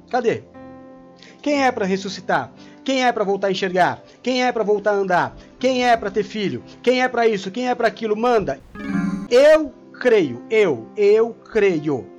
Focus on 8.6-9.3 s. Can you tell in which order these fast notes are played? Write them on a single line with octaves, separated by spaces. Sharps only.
G#3 D4 C#4 G3 F3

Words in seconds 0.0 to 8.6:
Cadê? Quem é para ressuscitar? Quem é para voltar a enxergar? Quem é para voltar a andar? Quem é para ter filho? Quem é para isso? Quem é para aquilo? Manda.